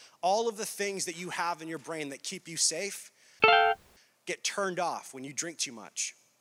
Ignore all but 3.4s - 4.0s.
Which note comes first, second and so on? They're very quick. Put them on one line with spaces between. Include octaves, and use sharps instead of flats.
A4 F5 G5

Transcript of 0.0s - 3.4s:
all of the things that you have in your brain that keep you safe